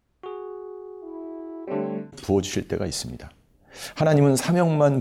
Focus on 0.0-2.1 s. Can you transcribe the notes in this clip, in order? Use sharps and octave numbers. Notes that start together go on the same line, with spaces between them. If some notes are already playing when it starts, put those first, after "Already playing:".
F#4 G#4
E4
D3 G3 A3 C4 G4 C#5